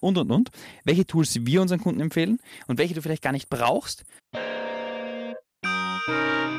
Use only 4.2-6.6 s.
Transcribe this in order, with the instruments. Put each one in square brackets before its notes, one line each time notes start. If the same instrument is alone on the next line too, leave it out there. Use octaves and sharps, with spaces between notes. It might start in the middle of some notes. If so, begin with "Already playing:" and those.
[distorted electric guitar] A#3 [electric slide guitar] B4 C5 D#5
[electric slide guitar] F#2 [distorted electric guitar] A#4 [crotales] D#6 G6 D7
[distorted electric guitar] C3 B4 [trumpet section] C#4 A#4 [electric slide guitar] D#4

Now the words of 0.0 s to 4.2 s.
und, und, und. Welche Tools wir unseren Kunden empfehlen und welche du vielleicht gar nicht brauchst.